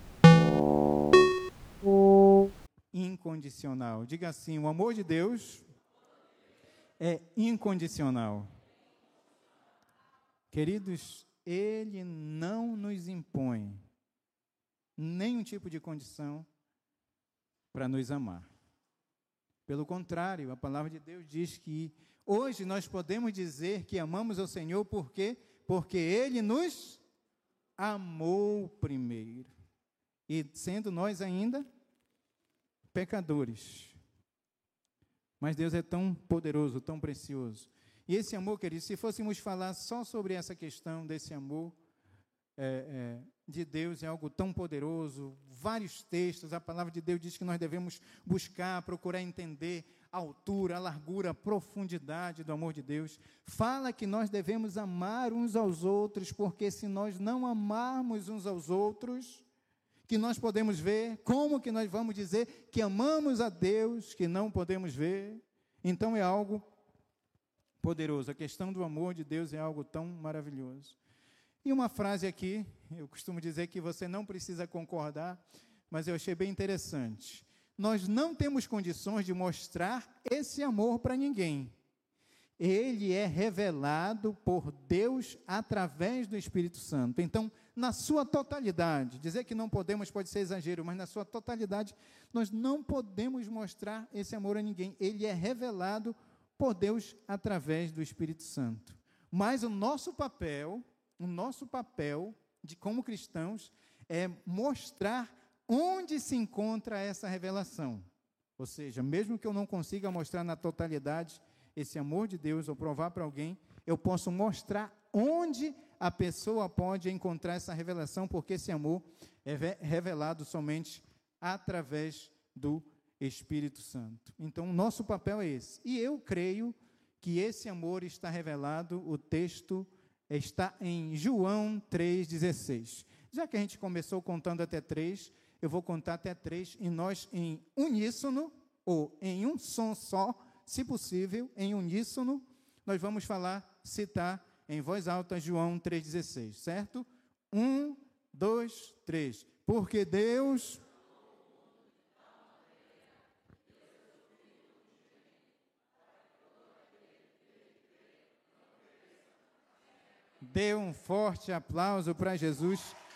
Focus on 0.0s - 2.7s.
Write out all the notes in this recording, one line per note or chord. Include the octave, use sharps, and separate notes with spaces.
D2 E3
F#4
G3